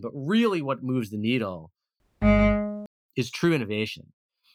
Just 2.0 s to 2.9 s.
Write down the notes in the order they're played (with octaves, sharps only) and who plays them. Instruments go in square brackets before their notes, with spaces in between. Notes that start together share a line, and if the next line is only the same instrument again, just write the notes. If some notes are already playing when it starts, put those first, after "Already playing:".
[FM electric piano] G1 [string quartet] G#3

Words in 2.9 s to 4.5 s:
is true innovation.